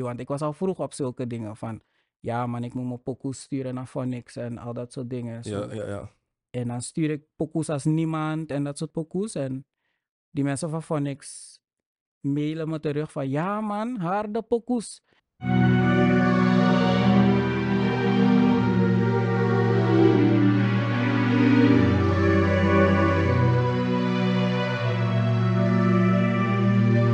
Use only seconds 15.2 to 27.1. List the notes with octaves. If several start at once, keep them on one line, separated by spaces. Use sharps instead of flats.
E2 B2 F#3 F#5
D5
C#5
A#4
E2 B2 G3 G4
A#4
A#2 F#3 A#4
G4
F#4
E4
A#2 G3 D4
C#4
B3
A#4
F#2 E3 G3 D5
C#5
B4
B2 F#3
D5
A#2 F#3 E5
D5
A#2 G3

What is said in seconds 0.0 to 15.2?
Want ik was al vroeg op zulke dingen. Van ja man, ik moet mijn pokus sturen naar Phonics en al dat soort dingen. Zo. Ja, ja, ja. En dan stuur ik pokus als niemand en dat soort pokus. En die mensen van Phonics mailen me terug van ja man, harde pokus.